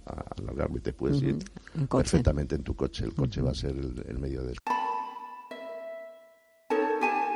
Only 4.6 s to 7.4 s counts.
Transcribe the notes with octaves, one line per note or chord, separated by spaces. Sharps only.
A5 B5
E5
D#4 A4 C#5 A5
G4 G#5 A5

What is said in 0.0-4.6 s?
a, te puedes ir perfectamente en tu coche. El coche va a ser el, medio de desplazamiento.